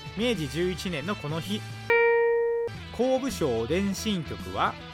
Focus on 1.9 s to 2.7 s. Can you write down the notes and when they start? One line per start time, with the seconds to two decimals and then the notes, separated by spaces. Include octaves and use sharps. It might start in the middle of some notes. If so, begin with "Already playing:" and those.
Already playing: A#4